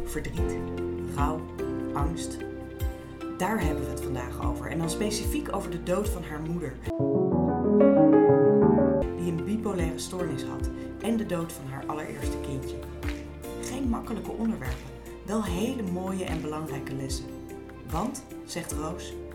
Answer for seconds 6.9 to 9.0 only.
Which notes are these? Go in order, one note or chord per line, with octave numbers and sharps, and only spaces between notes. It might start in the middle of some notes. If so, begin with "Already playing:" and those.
Already playing: E4
C#3
F#3
E2
B3
G#3
C#4
D#3
G#4
C#3
G#3
D#2
C#4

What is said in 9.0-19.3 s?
die een bipolaire stoornis had, en de dood van haar allereerste kindje. Geen makkelijke onderwerpen, wel hele mooie en belangrijke lessen. Want, zegt Roos,